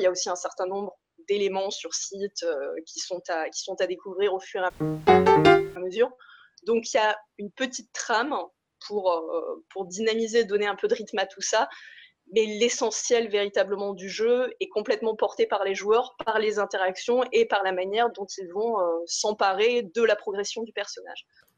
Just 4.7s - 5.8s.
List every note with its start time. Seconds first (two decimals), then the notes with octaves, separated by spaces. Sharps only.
4.80 D#3
5.07 F#2 F#4 G#4
5.26 G4 A4
5.36 D#3
5.45 F4 G4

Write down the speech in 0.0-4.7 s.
il y a aussi un certain nombre d'éléments sur site euh, qui, sont à, qui sont à découvrir au fur et à